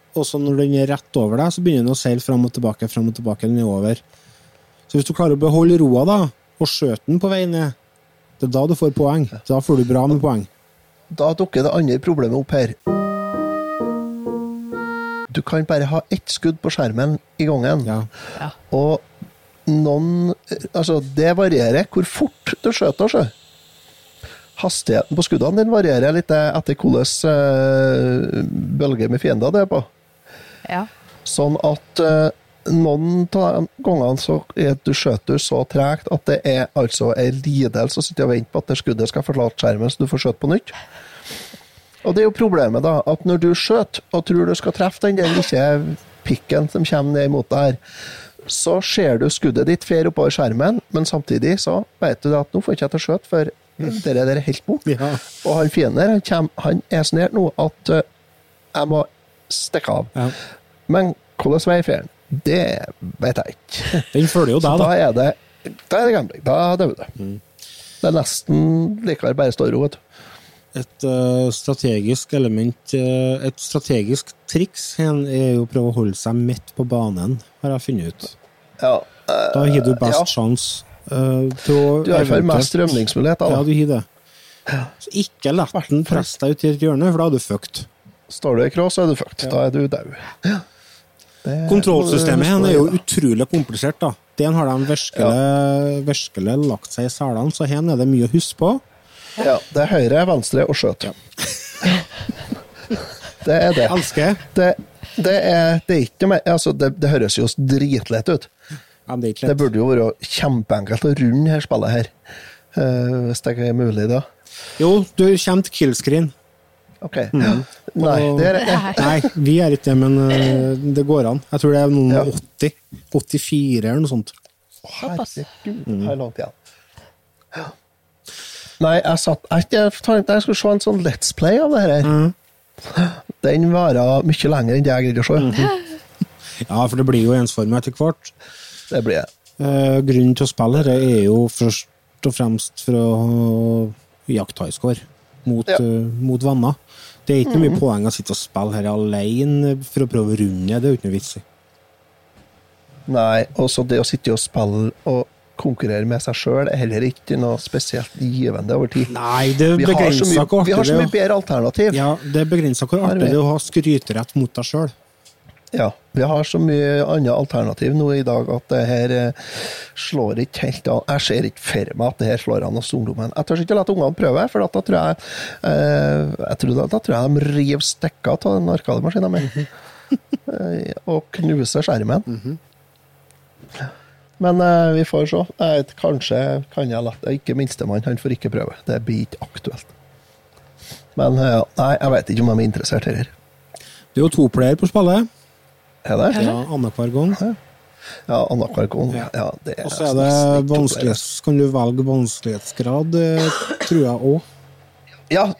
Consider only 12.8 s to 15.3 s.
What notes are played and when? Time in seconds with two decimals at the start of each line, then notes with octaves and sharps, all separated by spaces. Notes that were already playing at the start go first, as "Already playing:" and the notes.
12.87 G3 D#5
13.34 D#4
13.80 A#3
14.26 A#3
14.72 A#3 A#4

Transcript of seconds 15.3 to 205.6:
Du kan bare ha ett skudd på skjermen i gangen. Ja. Og noen Altså, det varierer hvor fort du skjøter, sjø. Hastigheten på skuddene din varierer litt etter hvilken uh, bølge med fiender det er på. Ja. Sånn at eh, noen av gangene så er du skjøter så tregt at det er altså en lidelse å sitte og vente på at det skuddet skal forlate skjermen, så du får skjøte på nytt. Og det er jo problemet, da, at når du skjøter og tror du skal treffe den der lille pikken som kommer ned imot deg her, så ser du skuddet ditt fer oppover skjermen, men samtidig så vet du at nå får ikke jeg til å skjøte, for det der er helt borte. Ja. Og han fienden der, han, han er så nær nå at eh, jeg må stikke av. Ja. Men hvordan vei fer han? Det vet jeg ikke. Den følger jo deg, da da. er det Da er det gambling. Da dauer du. Det er nesten likevel bare stå i ro, vet du. Et uh, strategisk element, uh, et strategisk triks er jo å prøve å holde seg midt på banen, har jeg funnet ut. Ja, uh, Da har du best ja. sjanse uh, til å Du har i hvert fall eventuelt- mest rømningsmuligheter. Ja, du har det. Så ikke la den presse deg ut i et hjørne, for da er du fucked. Står du i krå, så er du fucked. Da er du dau. Det- Kontrollsystemet her er jo utrolig komplisert, da. Den har de virkelig, virkelig lagt seg i selene, så her er det mye å huske på. Ja, det er høyre, venstre og skjøt. Det er det. Elsker. Det, det, er, det er ikke mer altså, det, det høres jo dritlett ut. Ja, det Det burde jo være kjempeenkelt å runde her spillet her. Uh, hvis det er mulig, da. Jo, du kommer til killscreen. Ok. Nei, det er det. Nei, vi er ikke det, men uh, det går an. Jeg tror det er noen ja. 80. 84 eller noe sånt. Herregud, det er langt igjen. Ja. Nei, jeg satt jeg, jeg jeg skulle se en sånn Let's Play av det her. Den varer mye lenger enn det jeg greide å se. Ja, for det blir jo ensformig etter hvert. Det blir det. Eh, grunnen til å spille dette er jo først og fremst for å jakte highscore mot, Ja. uh, mot venner. Det er ikke mye Mhm. poeng å sitte og spille her alene for å prøve å runde. Det er jo ikke noe vits i. Nei, også det å sitte og spille og konkurrere med seg sjøl er heller ikke noe spesielt givende over tid. Nei, det vi har, mye, hvor vi har så mye bedre alternativ. Ja, det begrenser hvor artig det er å ha skryterett mot deg sjøl. Ja, vi har så mye andre alternativ nå i dag at det her eh, slår ikke helt an. Jeg ser ikke for meg at det her slår an hos ungdommen. Jeg tør ikke la ungene prøve, for da tror jeg, eh, jeg tror da, da tror jeg de river stikker av den arkademaskinen min. Eh, og knuser skjermen. Men eh, vi får se. Eh, kanskje kan jeg la det. Ikke minstemann, han får ikke prøve. Det blir ikke aktuelt. Men eh, nei, jeg vet ikke om de er interessert her. Det er jo to player på spillet. Er det? Ja, Annenhver gang. Ja, annenhver gang. Ja, det er Og så er det vanskelighets... Kan du velge vanskelighetsgrad, eh, tror jeg òg. Ja,